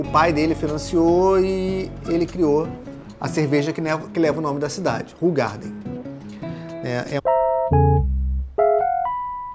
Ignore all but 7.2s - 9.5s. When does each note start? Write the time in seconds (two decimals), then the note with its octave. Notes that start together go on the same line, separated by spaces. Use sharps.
7.25 C5 E5 A#5
7.71 E2 C#3 A4 G#5
7.99 C2
8.58 G#4 E5 F5
8.80 F5 F#5
9.05 B5